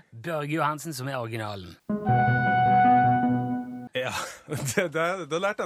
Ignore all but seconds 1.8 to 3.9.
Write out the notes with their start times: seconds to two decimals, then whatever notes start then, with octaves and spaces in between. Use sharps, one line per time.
1.89 G#3
2.08 B2 F#5
2.27 B2
2.46 G3
2.65 B2
2.84 B3
3.04 B2
3.23 B3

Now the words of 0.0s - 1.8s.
Børge Johansen som er originalen.